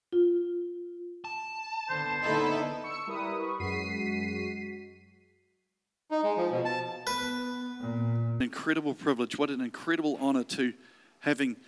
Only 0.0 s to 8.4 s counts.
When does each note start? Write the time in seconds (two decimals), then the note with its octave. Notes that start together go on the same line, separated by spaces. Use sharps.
0.13 F4
1.25 A5
1.89 D3 B3 C5
2.23 D3 B3 D#4 E4 A4
2.84 C#6 E6 C#7
3.07 G3 E4 A#4 B4 D#6
3.39 B5 C#6
3.59 F#2 G#3 F#4 B6 C7 D#7
6.11 D#4
6.24 G#3
6.37 F3
6.52 B2
6.65 A5
7.07 B3 B4
7.79 A#2